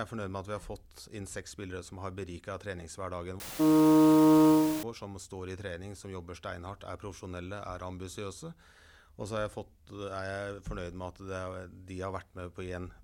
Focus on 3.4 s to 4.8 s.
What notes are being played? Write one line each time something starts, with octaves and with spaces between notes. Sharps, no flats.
D#3